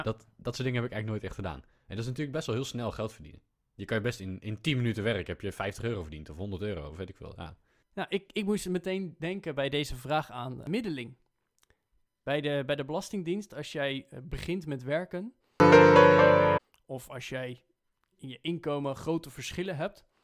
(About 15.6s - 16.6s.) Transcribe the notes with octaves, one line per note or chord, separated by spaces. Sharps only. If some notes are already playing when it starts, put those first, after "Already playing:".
Already playing: G2 D3 F3 A4 B4
A#4 C5
B4 C#5
C5 D5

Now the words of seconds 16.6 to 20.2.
of als jij in je inkomen grote verschillen hebt...